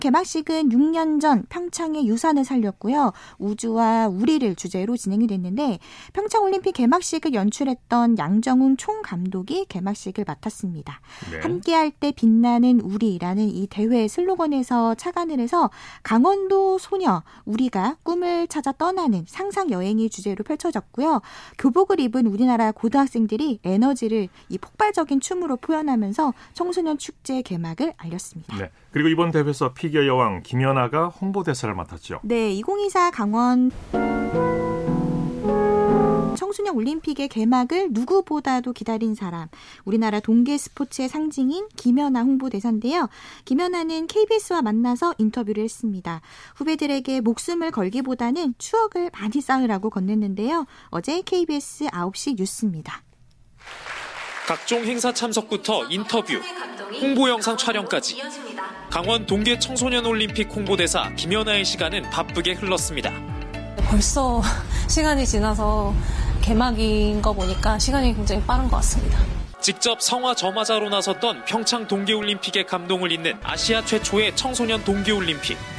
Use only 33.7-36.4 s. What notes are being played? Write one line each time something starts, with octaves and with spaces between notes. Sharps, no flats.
A3 C#4 D4 F#4 A#4 F5
A2 E3 B4
D3 E3 F#3 B3
E2 G#3 G#4 A4 C#5
E3 A3 C4 G4